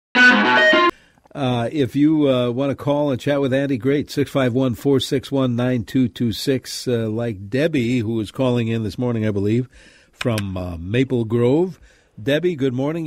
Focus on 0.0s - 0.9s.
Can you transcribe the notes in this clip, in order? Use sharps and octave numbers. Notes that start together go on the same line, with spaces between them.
B3
G#2
B2
D#5
F4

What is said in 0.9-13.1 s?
Uh, if you uh, want to call and chat with Andy, great. 651 461 9226. Uh, like Debbie, who was calling in this morning, I believe, from uh, Maple Grove. Debbie, good morning.